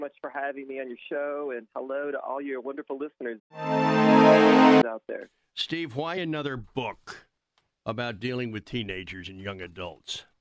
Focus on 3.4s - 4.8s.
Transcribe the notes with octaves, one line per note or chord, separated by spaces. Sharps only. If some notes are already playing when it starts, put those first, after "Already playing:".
D#3 A3 C4 D#4 A5
G#5
F#5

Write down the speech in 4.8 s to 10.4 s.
out there. Steve, why another book about dealing with teenagers and young adults?